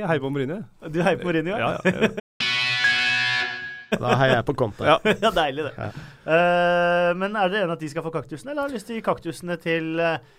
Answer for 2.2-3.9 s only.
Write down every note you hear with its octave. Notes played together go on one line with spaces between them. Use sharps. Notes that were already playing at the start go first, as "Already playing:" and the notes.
B3 F#4
G#6